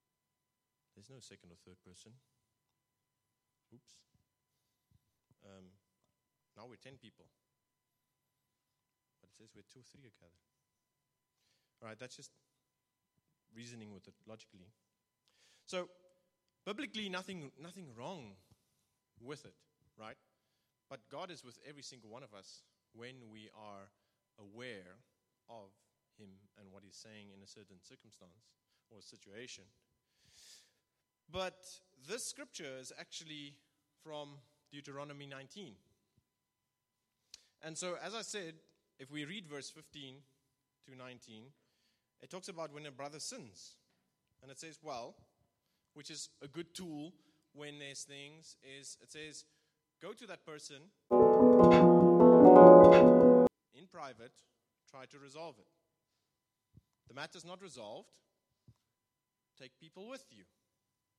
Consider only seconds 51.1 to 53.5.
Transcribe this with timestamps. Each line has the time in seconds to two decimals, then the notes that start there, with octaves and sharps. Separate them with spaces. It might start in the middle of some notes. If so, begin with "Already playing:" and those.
Already playing: G#3 B3 F#4 D5
51.19 A4
51.39 B3
51.59 F3 G#3
51.80 F3
52.00 F3
52.20 A3 B3
52.32 G#3
52.40 F#3 D4
52.56 F3 G#3
52.80 B4
53.00 B3
53.20 B3